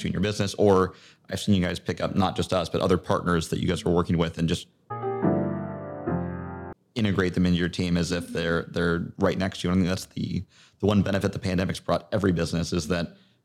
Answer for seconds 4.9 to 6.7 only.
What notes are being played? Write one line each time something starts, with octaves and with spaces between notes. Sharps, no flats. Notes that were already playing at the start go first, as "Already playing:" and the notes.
Already playing: A#2 G#4
G4
G2 D3 F3 A#3 D4 E4
F2 C3 F3 F4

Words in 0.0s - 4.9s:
you in your business. Or I've seen you guys pick up not just us, but other partners that you guys were working with and just